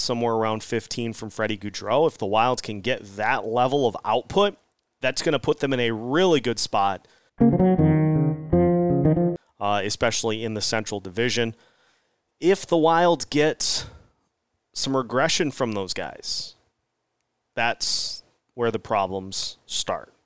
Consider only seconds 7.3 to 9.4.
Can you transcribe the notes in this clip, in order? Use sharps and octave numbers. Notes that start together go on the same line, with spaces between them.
C#3 A#3
F3
F#3
F2 D#3
C#3
F2 F3
C#3
D#3
F3